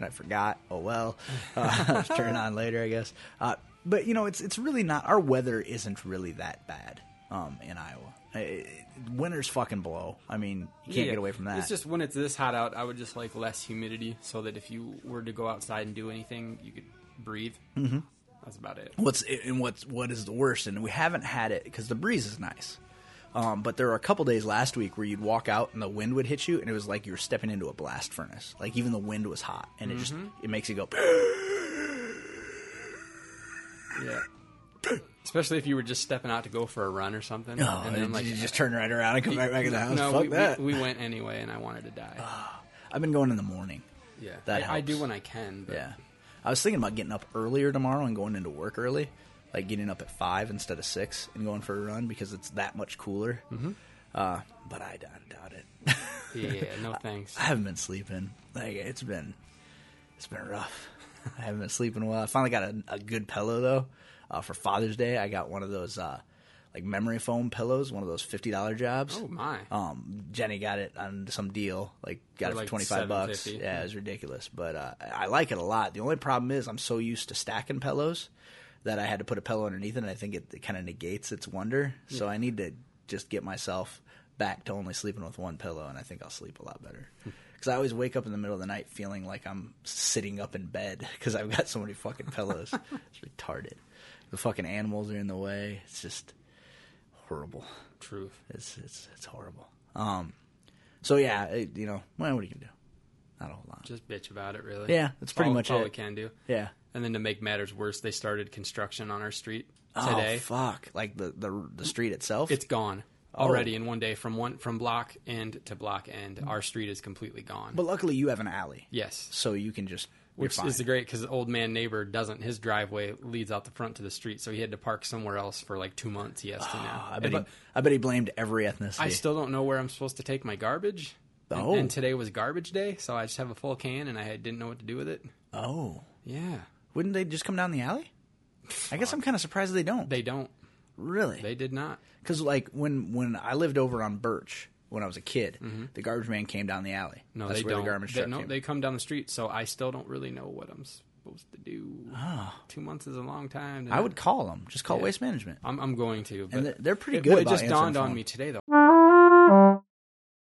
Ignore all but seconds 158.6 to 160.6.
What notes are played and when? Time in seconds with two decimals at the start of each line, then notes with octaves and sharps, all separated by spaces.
158.70 D4
158.90 E4
159.10 F4
159.30 F4
159.49 G3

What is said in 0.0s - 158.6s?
I forgot. Oh well. Uh, turn it on later, I guess. Uh, but you know, it's it's really not. Our weather isn't really that bad um, in Iowa. I- I- winters fucking blow. I mean, you can't Yeah. get away from that. It's just when it's this hot out, I would just like less humidity so that if you were to go outside and do anything, you could breathe. Mm-hmm. That's about it. what's and what's what is the worst and we haven't had it because the breeze is nice um, but there were a couple days last week where you'd walk out and the wind would hit you and it was like you were stepping into a blast furnace like even the wind was hot and it just it makes you go Yeah. Especially if you were just stepping out to go for a run or something. oh, and then like you just turn right around and come right back in the house No, fuck we, that We, we went anyway, and I wanted to die. i've been going in the morning yeah, that I, I do when I can. But yeah i was thinking about getting up earlier tomorrow and going into work early like getting up at five instead of six and going for a run because it's that much cooler mm-hmm. uh, but I, I doubt it yeah, no thanks. I haven't been sleeping. Like it's been, it's been rough. I haven't been sleeping well. I finally got a, a good pillow though. Uh, for Father's Day, I got one of those uh, like memory foam pillows, one of those fifty dollar jobs. Oh my! Um, Jenny got it on some deal, like got For it for like twenty five bucks. $7.50. Yeah, it was ridiculous, but uh, I like it a lot. The only problem is I'm so used to stacking pillows that I had to put a pillow underneath it, and I think it, it kind of negates its wonder. So I need to just get myself back to only sleeping with one pillow, and I think I'll sleep a lot better. Because I always wake up in the middle of the night feeling like I'm sitting up in bed because I've got so many fucking pillows. it's retarded. The fucking animals are in the way. It's just horrible. Truth. It's it's it's horrible. Um, so yeah, it, you know, well, what are you gonna do? Not a whole lot. Just bitch about it, really. Yeah, that's pretty all, much all it. we can do. yeah, And then to make matters worse, they started construction on our street Oh today. fuck! Like the the the street itself. It's gone Oh. already in one day from one from block end to block end. Our street is completely gone. but luckily you have an alley, yes, so you can just which is great because the old man neighbor doesn't. His driveway leads out the front to the street, so he had to park somewhere else for like two months. He has to now. Ah, I bet, he, I bet he blamed every ethnicity. I still don't know where I'm supposed to take my garbage. And- Oh. and, today was garbage day, so I just have a full can, and I didn't know what to do with it. oh, Yeah, wouldn't they just come down the alley? I guess I'm kind of surprised they don't. they don't. really? They did not. Because like when when I lived over on Birch when I was a kid, the garbage man came down the alley. Mm-hmm. No, That's they where don't. the garbage they, no, came. they come down the street, so I still don't really know what I'm supposed to do. Two months is a long time. to I would call them. Just call Yeah. waste management. I'm, I'm going to. But they're- they're pretty it, good It just dawned on me today, though.